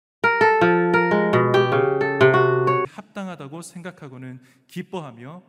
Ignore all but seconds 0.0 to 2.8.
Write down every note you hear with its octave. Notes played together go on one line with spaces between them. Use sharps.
A#4
A4
F3
A#4
G#3
B2
G4
C#3
A4
C3
F#4
C#5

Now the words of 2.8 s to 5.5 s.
합당하다고 생각하고는 기뻐하며